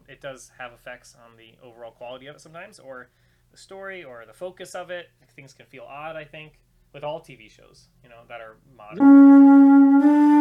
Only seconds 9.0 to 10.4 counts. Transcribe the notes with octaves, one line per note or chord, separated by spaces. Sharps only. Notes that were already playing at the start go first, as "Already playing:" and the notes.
Already playing: C#4
D4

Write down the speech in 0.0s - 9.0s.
It does have effects on the overall quality of it sometimes, or the story, or the focus of it. Things can feel odd. I think with all TV shows, you know, that are modern.